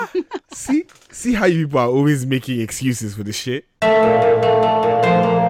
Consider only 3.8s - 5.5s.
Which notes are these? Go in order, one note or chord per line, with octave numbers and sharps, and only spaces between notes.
A3 E5
A#2
A#2
A3
A3
A#2
F3 C5
A#3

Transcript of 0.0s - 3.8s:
See, see how you people are always making excuses for the shit.